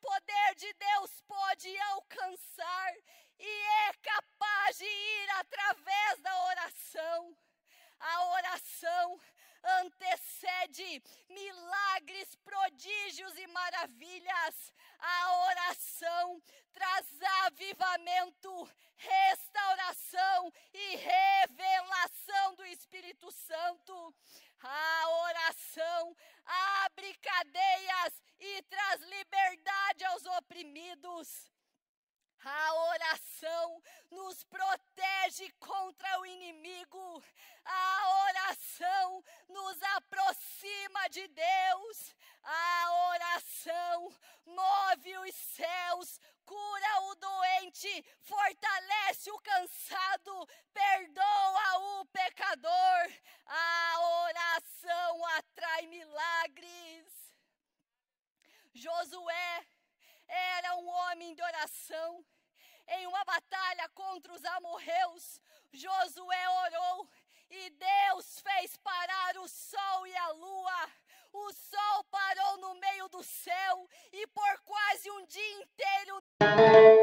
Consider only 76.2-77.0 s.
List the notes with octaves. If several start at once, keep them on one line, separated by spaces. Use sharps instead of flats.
G#3
A3
G#3
A3